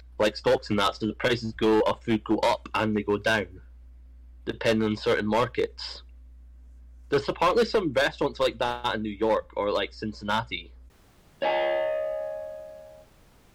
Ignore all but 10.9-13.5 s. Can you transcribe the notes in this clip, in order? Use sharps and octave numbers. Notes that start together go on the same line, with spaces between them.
C#5 D#5 G#5